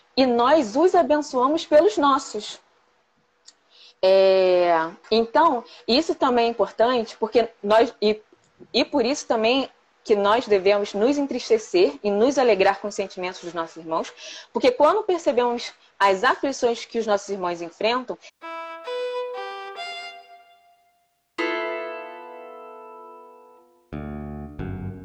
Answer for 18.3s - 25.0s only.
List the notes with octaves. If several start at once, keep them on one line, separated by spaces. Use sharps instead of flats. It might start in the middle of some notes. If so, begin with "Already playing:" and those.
E4
B4
G4
F5
B3 E4 F4 A4
D2
G1 F#2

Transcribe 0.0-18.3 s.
e nós os abençoamos pelos nossos. É, então, isso também é importante, porque nós, e, e por isso também que nós devemos nos entristecer e nos alegrar com os sentimentos dos nossos irmãos, porque quando percebemos as aflições que os nossos irmãos enfrentam,